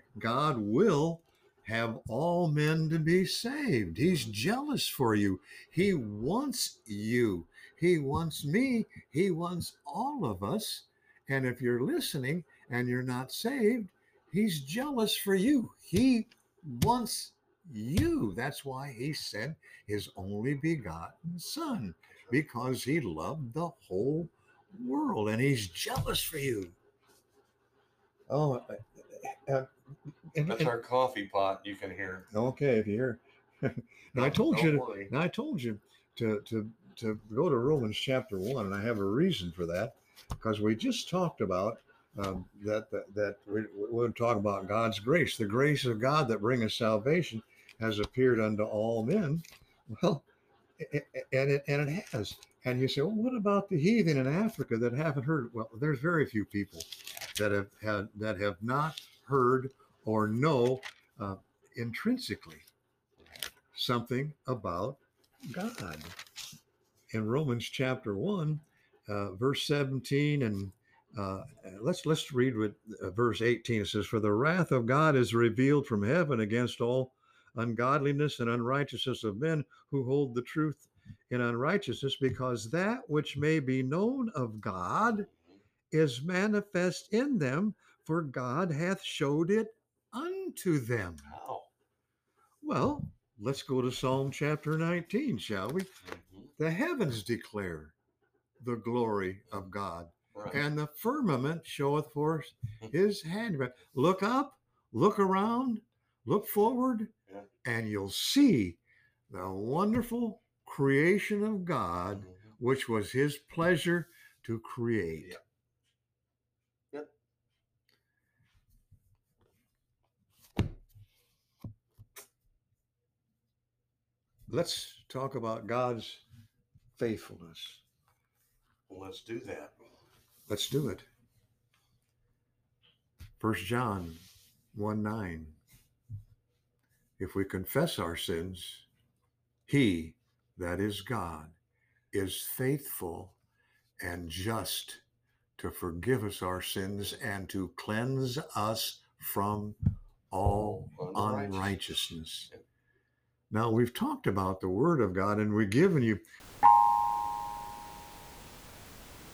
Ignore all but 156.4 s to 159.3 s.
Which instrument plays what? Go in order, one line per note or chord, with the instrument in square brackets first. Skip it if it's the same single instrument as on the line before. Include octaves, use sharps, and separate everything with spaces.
[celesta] G#5 A#5 C6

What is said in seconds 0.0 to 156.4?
God will have all men to be saved. He's jealous for you. He wants you. He wants me. He wants all of us. And if you're listening and you're not saved, he's jealous for you. He wants you. That's why he sent his only begotten son because he loved the whole world and he's jealous for you. Oh, uh, uh, and- That's and- our coffee pot. You can hear. okay. If you hear, now I told you. To, worry. now I told you to to to go to Romans chapter one, and I have a reason for that because we just talked about um, that that, that we, we're talking about God's grace, the grace of God that bringeth salvation has appeared unto all men. Well, a- a- and it and it has. And you say, well, what about the heathen in Africa that haven't heard? Well, there's very few people that have had that have not heard or know uh, intrinsically something about God. In Romans chapter one, uh, verse seventeen, and uh, let's let's read with uh, verse eighteen. It says, "For the wrath of God is revealed from heaven against all ungodliness and unrighteousness of men who hold the truth in unrighteousness, because that which may be known of God is manifest in them, for God hath showed it unto them." Well, let's go to Psalm chapter 19, shall we? Mhm. The heavens declare the glory of God, Right. and the firmament showeth forth his handiwork. Look up, look around, look forward, Yeah. and you'll see the wonderful creation of God, Mhm. which was his pleasure to create. Yep. Let's talk about God's faithfulness. Well, let's do that. Let's do it. First John 1 9. If we confess our sins, he, that is God, is faithful and just to forgive us our sins and to cleanse us from all unrighteousness. Now, we've talked about the Word of God and we've given you